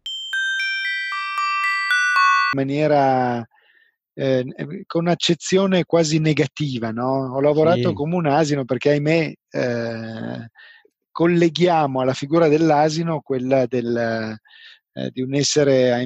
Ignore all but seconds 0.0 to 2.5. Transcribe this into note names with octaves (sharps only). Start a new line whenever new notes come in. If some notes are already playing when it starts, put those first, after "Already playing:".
G7
G6
D7
B6
D6
D6
B6
F#6
C#6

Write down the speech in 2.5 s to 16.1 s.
maniera eh, con un'accezione quasi negativa. No? Ho lavorato Sì. come un asino perché, ahimè, eh, colleghiamo alla figura dell'asino quella del, eh, di un essere